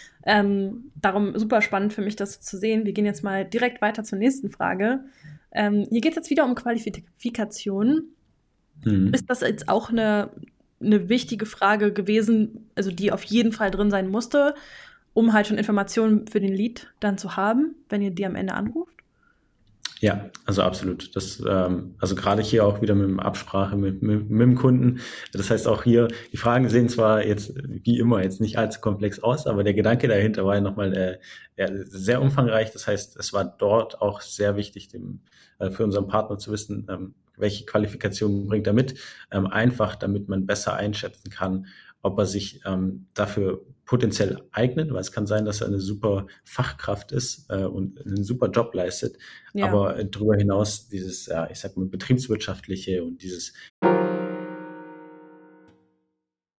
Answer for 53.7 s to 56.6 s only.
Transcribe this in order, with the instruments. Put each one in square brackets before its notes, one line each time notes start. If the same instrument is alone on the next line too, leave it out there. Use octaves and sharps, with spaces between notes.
[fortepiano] D#3 F3 F#3 F4 G4 A#4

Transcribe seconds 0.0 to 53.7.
Ähm, darum super spannend für mich, das zu sehen. Wir gehen jetzt mal direkt weiter zur nächsten Frage. Ähm, hier geht es jetzt wieder um Qualifikation. Mhm. Ist das jetzt auch eine, eine wichtige Frage gewesen, also die auf jeden Fall drin sein musste, um halt schon Informationen für den Lead dann zu haben, wenn ihr die am Ende anruft? Ja, also absolut. Das, ähm, also gerade hier auch wieder mit Absprache mit, mit, mit dem Kunden. Das heißt auch hier, die Fragen sehen zwar jetzt wie immer jetzt nicht allzu komplex aus, aber der Gedanke dahinter war ja nochmal äh, ja, sehr umfangreich. Das heißt, es war dort auch sehr wichtig, dem, äh, für unseren Partner zu wissen, ähm, welche Qualifikationen bringt er mit, ähm, einfach damit man besser einschätzen kann, ob er sich ähm, dafür potenziell eignet, weil es kann sein, dass er eine super Fachkraft ist äh, und einen super Job leistet, ja. aber darüber hinaus dieses, ja, ich sag mal, betriebswirtschaftliche und dieses